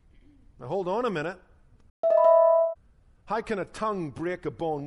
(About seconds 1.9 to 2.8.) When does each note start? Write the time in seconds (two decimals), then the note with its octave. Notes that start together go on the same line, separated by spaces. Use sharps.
2.03 E5
2.10 D#5
2.17 B5
2.24 E5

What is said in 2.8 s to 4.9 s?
How can a tongue break a bone?